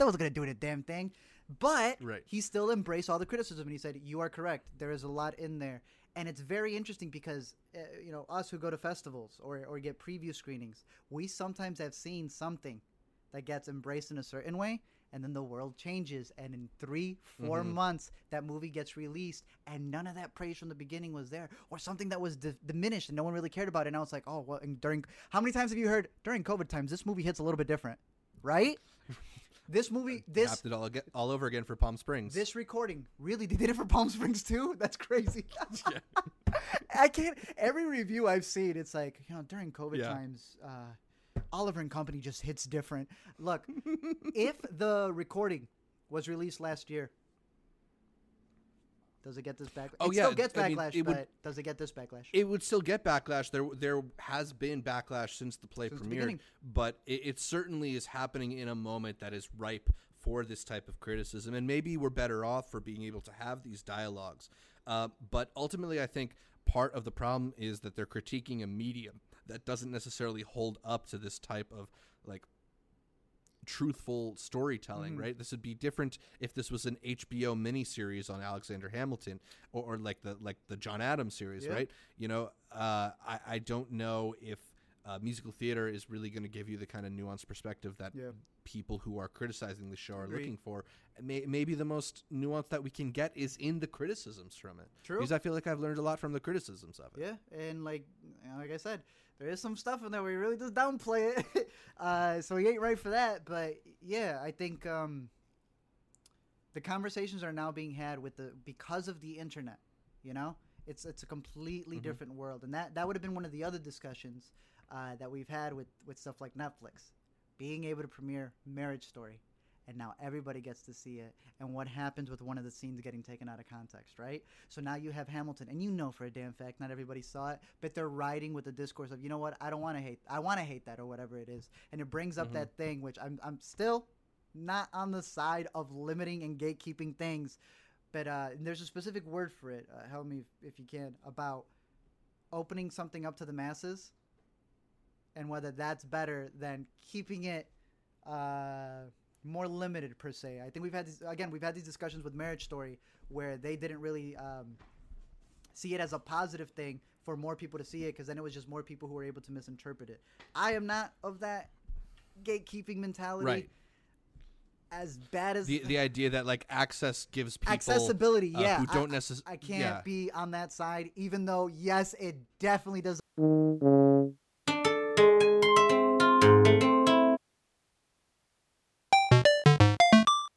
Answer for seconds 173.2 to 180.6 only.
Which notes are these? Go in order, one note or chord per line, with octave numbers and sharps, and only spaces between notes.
D#3
C#3
D4
A4
G#3
G#5
C6
E5
C4
F4
G#2
A3
C4
E4
G5
B2
D5
D3
G#2
F5
A3
D6